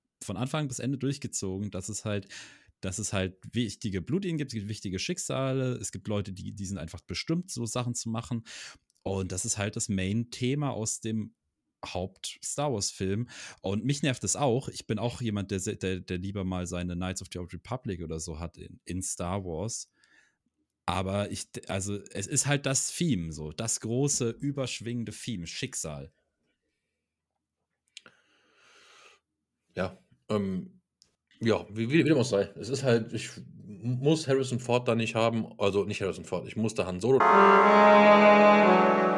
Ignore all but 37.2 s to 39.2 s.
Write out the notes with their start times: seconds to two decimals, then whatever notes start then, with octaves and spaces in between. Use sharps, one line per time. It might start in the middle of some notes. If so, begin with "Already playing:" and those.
Already playing: F#3 A3 C#4 F4 G#4
37.31 G3
37.65 G#3
37.99 E3 A3 D4
38.65 F#3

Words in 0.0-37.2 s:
von Anfang bis Ende durchgezogen, dass es halt dass es halt wichtige Blutlinien gibt, es gibt wichtige Schicksale, es gibt Leute, die, die sind einfach bestimmt, so Sachen zu machen. Und das ist halt das Main-Thema aus dem Haupt-Star Wars-Film. Und mich nervt es auch. Ich bin auch jemand, der, der, der lieber mal seine Knights of the Old Republic oder so hat in, in Star Wars. Aber ich, also, es ist halt das Theme, so, das große, überschwingende Theme, Schicksal. Ja, ähm, ja, wie, wie, wie dem auch sei. Es ist halt, ich muss Harrison Ford da nicht haben, also nicht Harrison Ford, ich muss da Han Solo